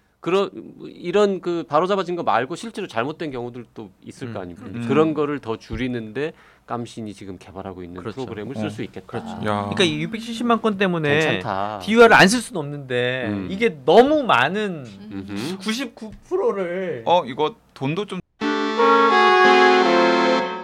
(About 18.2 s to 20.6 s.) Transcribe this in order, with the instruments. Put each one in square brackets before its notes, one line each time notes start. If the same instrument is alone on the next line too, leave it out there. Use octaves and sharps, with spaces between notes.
[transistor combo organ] A3 [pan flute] D4 [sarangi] G4
[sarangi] C#4 [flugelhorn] A#4 [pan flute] C#6
[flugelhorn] F#4 [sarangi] G#4
[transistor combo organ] A3 C4
[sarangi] F#3 [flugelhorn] F4 [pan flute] C5